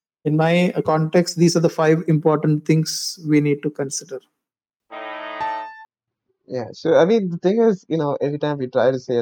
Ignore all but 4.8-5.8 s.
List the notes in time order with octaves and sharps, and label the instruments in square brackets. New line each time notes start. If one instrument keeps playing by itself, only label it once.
[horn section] A2 D#4
[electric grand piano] A5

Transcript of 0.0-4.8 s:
in my context, these are the five important things we need to consider.